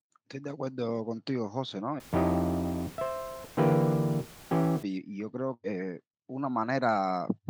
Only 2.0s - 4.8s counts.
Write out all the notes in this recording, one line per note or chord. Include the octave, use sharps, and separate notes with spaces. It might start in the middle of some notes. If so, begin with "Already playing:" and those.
F2 D#4 E4 G4 C#5 D#5
C5 E5
D3 E3 A#3 G4 B4 D5
E3 C#4 G4